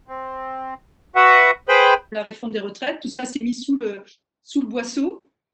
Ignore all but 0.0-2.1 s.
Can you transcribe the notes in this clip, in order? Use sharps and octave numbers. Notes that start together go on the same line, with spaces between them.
C4
F#4 B4 E5 F#5
G#4 B4 C5 G5 B5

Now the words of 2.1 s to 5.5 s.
la réforme des retraites. Tout ça s'est mis sous le, boisseau.